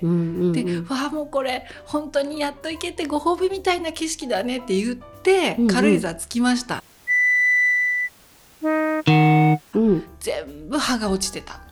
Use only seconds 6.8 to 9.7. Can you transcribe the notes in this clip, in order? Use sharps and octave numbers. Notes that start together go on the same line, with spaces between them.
B6
D#4
D#3 F#5